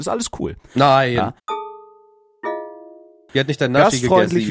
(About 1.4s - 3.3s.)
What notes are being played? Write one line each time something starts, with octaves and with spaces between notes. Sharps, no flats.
G#4 A4 A5 D#6
E4 F4 G#4 D#5 F5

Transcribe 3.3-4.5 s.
die hat nicht dein Naschi Gastfreundlich gegessen.